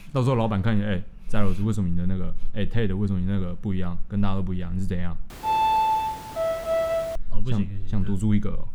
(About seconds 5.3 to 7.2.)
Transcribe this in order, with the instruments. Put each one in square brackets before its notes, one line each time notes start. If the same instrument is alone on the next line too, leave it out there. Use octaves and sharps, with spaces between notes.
[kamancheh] A5
E5
E5